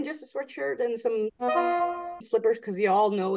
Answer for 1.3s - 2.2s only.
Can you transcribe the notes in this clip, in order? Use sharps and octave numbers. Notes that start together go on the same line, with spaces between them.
B3
D#5
F4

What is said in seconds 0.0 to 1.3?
just a sweatshirt and some